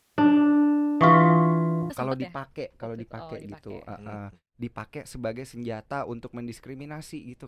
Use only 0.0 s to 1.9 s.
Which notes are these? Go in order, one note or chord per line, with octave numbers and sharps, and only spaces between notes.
D4
E3 F4 F5 C#6 D#6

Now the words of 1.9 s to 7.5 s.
kita kalau ya? dipakai kalau dipakai oh, gitu ah. Hmm. Dipakai sebagai senjata untuk mendiskriminasi gitu